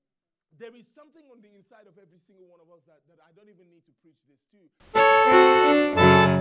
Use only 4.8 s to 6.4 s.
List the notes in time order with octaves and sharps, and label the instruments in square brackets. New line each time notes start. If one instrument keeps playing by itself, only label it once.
[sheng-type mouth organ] A4 [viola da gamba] C#5
[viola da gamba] C4 F#4
D4
[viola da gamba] F#2 C#3 F#3 [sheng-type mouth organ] A4 A5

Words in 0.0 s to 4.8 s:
there is something on the inside of every single one of us that, that I don't even need to preach this to.